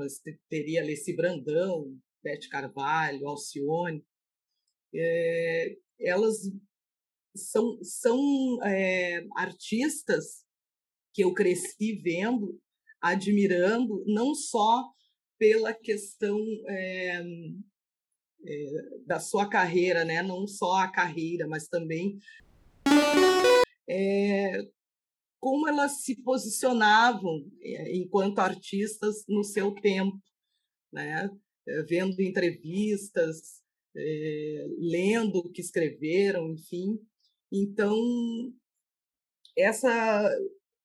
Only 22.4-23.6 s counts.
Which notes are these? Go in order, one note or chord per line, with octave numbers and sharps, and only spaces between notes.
C#4
D4
F#4
B4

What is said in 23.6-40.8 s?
é, como elas se posicionavam é, enquanto artistas no seu tempo, né? vendo entrevistas, é, lendo o que escreveram, enfim. Então, essa